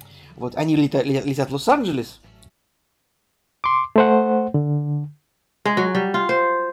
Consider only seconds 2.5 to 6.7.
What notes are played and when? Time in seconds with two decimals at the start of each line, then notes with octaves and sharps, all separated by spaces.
3.64 C6 D6
3.96 A3 C5 F#5
4.54 D3
5.65 G#3
5.77 F#3
5.95 G3
6.14 F4
6.29 C5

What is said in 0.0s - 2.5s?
Вот они лета- ле- летят в Лос-Анджелес,